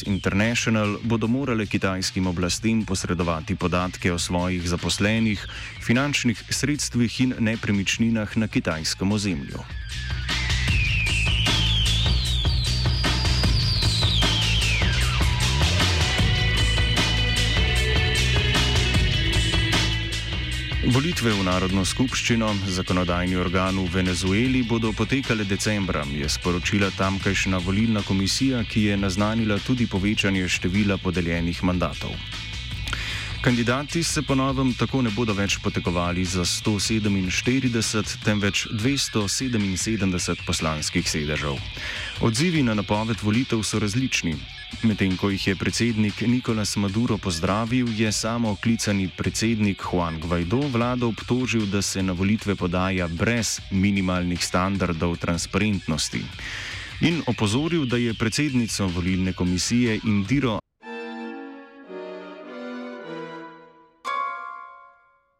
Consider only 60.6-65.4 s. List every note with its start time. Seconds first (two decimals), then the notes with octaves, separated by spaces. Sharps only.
60.83 A#3 E4 A#4 G5 A5
61.22 C#4
61.86 F#3 D4 G4 A#4 D#5
62.43 B3 F4 G4 B4 D5 F#5
63.03 E3 A#4 B4 B5
64.05 C#5 F5 C6 D6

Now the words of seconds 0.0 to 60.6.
International bodo morale kitajskim oblastem posredovati podatke o svojih zaposlenih, finančnih sredstvih in nepremičninah na kitajskem ozemlju. Volitve v Narodno skupščino, zakonodajni organ v Venezueli, bodo potekale decembra, je sporočila tamkajšnja volilna komisija, ki je naznanila tudi povečanje števila podeljenih mandatov. Kandidati se ponovem tako ne bodo več potekovali za 147, temveč 277 poslanskih sedežev. Odzivi na napoved volitev so različni. Medtem ko jih je predsednik Nikolas Maduro pozdravil, je samo klicani predsednik Juan Guaido vlado obtožil, da se na volitve podaja brez minimalnih standardov transparentnosti. In opozoril, da je predsednico volilne komisije Indiro